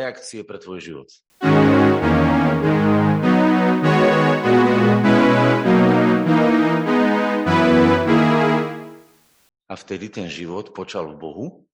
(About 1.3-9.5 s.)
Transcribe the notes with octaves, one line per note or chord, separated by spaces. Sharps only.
G#2 D#3 G#3 C#4 F#4
E2 D#3 A#3 C#4
G#2 D#3 G#3
F#3 B3 D#4
D#3 G#3 B3 F#4 C#5
A#2 G#3 B3 F#4
B2 G#3 C#4 E4 B4
B2 F#3 A#3 D#4
E3 A#3 D#4
G#3 B3 D#4
F#2 E3 B3 E4 B4
D#3 A#3 E4 G#4